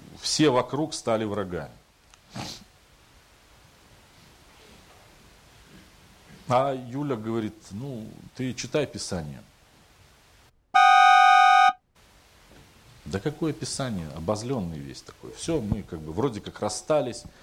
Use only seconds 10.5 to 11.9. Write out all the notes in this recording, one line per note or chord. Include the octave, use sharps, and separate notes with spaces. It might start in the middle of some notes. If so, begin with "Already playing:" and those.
F#5 G5 D#6